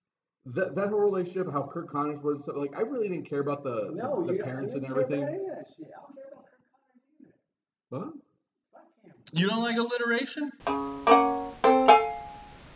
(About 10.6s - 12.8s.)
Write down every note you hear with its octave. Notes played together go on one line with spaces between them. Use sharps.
C#3
A#3 C#4 F#5
C4 A4
A4 F5 G#5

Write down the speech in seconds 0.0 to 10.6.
that that whole relationship, how Curt Connors was, and stuff, like I really didn't care about the No, the, you parents don't, and you don't care everything. about any that shit. I don't care about Kirk Huh? Fuck him. You don't like alliteration?